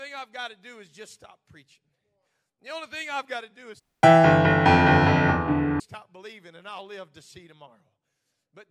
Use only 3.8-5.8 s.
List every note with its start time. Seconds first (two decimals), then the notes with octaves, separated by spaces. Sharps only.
4.03 E3 E5 G5
4.24 G1
4.45 G1
4.66 F2
4.86 G1
5.06 F2
5.28 E2
5.48 D3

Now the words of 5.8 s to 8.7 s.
stop believing, and I'll live to see tomorrow. But